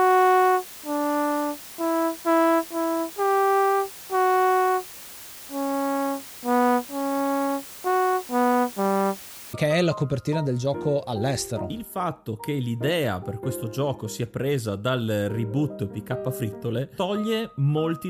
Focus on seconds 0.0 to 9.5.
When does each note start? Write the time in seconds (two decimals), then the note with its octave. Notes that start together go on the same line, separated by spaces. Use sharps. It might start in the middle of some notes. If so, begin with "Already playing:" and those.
Already playing: F#4
0.86 D4
1.79 E4
2.26 E4
2.72 E4
3.19 G4
4.12 F#4
5.52 C#4
6.45 B3
6.91 C#4
7.85 F#4
8.31 B3
8.78 G3